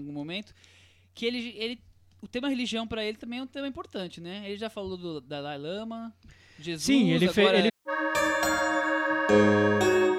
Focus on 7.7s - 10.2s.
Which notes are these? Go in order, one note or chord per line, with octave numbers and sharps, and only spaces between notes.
D#4 C#5
D5
F5
G#2
F#4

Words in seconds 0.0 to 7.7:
algum momento, que ele, ele o tema religião pra ele também é um tema importante, né? Ele já falou do Dalai Lama, Jesus, Sim, ele, fe- ele